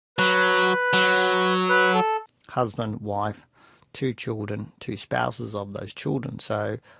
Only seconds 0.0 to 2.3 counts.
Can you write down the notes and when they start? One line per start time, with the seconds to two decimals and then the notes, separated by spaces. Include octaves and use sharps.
0.18 F#3 B4
0.93 F#3
1.69 B4
1.94 A4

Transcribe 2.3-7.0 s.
husband, wife, two children, two spouses of those children. So